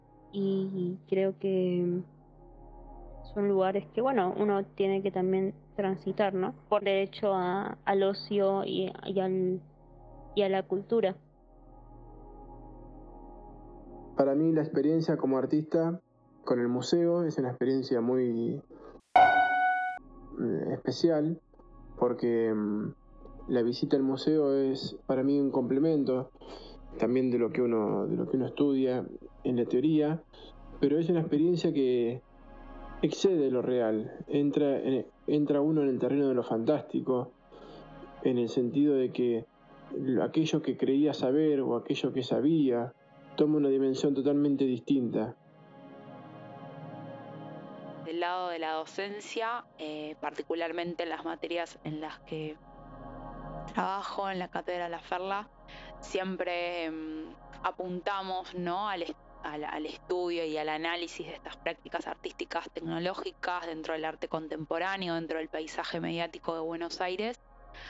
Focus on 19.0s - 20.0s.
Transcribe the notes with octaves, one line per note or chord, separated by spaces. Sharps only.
F#5